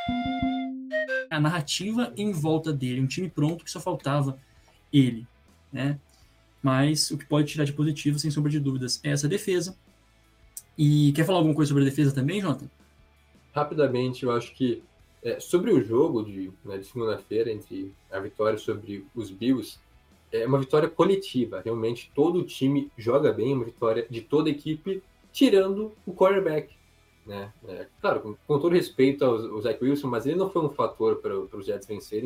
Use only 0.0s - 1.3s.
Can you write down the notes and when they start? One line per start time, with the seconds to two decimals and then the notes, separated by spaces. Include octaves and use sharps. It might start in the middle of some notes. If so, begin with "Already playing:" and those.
Already playing: F5
0.09 B3
0.25 C4
0.42 C4
0.91 D#5
1.07 C5